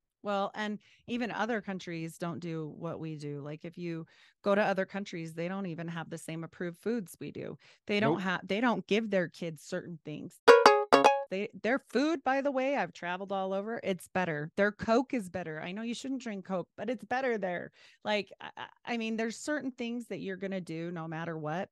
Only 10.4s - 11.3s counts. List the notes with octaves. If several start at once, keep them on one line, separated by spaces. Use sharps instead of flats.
A#4 B4 C#5
G#4 C#5
C#3 C#5
C#5 G#5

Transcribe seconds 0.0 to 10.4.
Well, and even other countries don't do what we do. Like if you go to other countries, they don't even have the same approved foods we do. They don't have they don't give their kids certain things.